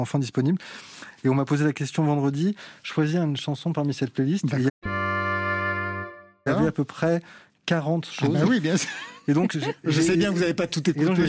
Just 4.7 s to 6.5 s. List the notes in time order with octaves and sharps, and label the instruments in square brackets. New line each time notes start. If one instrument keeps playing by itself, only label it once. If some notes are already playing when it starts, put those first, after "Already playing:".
[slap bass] G2 [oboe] F4 [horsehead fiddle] D5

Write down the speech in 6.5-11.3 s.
avait à peu près 40 Ah choses. bah oui, bien sûr. Et donc, Je sais bien que vous n'avez pas tout et donc je me écouté.